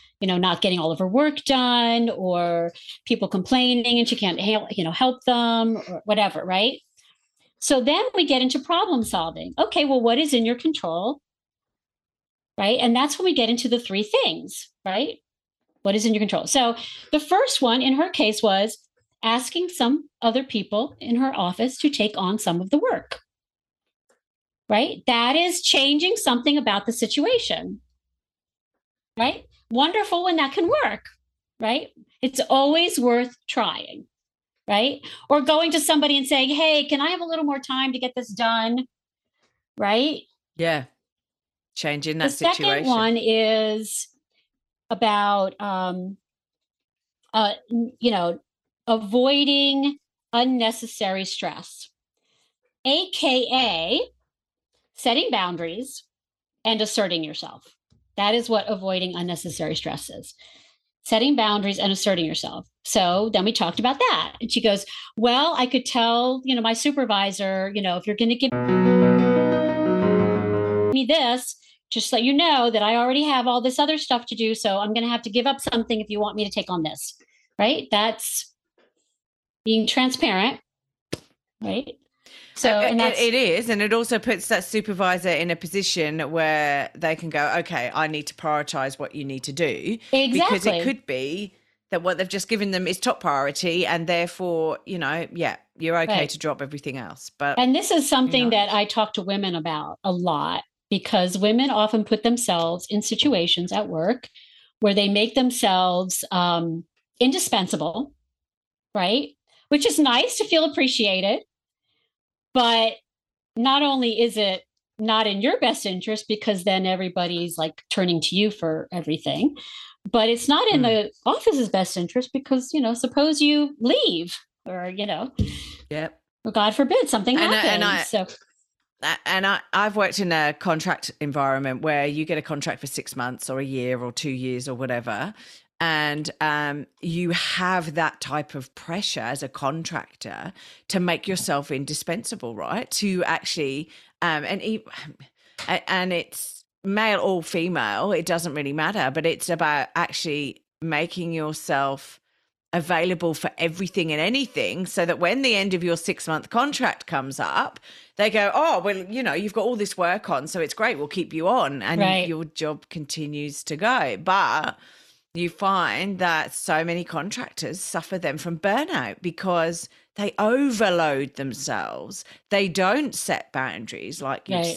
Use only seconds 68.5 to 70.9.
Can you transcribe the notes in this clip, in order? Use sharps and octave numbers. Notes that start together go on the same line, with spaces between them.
B2
F#3
B3
B2
B3
D#4
D#4
D#4
F#3
G#2
G#2
G#2
G#2
G#3